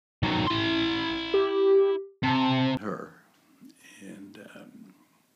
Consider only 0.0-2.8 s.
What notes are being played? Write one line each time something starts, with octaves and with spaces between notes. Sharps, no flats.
D#3 F#3
E4 C6
G4
C3 A5